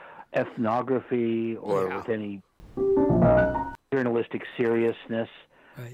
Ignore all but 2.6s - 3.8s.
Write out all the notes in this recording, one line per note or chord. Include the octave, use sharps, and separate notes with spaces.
G4
D4
A#1
B1
F#6
A#5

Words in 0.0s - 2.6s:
ethnography or yeah. with any